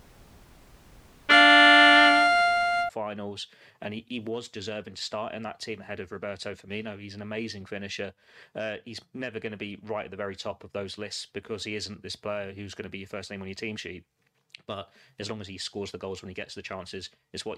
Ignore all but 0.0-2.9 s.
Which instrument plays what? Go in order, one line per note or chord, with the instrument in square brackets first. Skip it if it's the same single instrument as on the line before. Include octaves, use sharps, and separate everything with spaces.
[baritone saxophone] D4 [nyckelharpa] F5